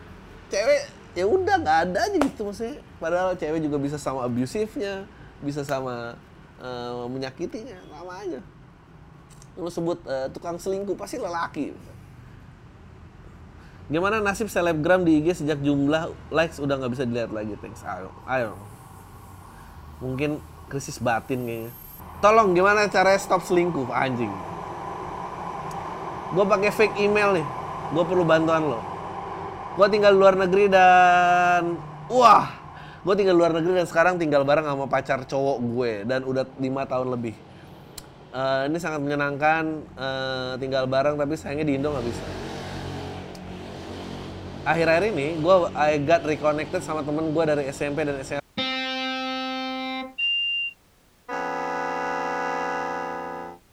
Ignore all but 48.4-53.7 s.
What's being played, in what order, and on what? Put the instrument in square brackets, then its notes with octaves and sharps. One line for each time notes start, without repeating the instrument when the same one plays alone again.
[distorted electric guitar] C4
[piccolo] F7
[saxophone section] F2 B3 C#4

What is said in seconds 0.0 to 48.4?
Cewek ya udah nggak ada aja gitu maksudnya. Padahal cewek juga bisa sama abusifnya bisa sama eh, menyakitinya. Sama aja. Lu sebut eh, tukang selingkuh pasti lelaki Gimana nasib selebgram di IG sejak jumlah likes udah nggak bisa dilihat lagi? Thanks. Ayo, ayo. Mungkin krisis batin kayaknya. Tolong gimana caranya stop selingkuh anjing? Gue pakai fake email nih. Gue perlu bantuan lo. Gue tinggal di luar negeri dan wah, gue tinggal di luar negeri dan sekarang tinggal bareng sama pacar cowok gue dan udah lima tahun lebih. Eh, ini sangat menyenangkan eh, tinggal bareng tapi sayangnya di Indo nggak bisa. Akhir-akhir ini gue I got reconnected sama temen gue dari SMP dan SMA.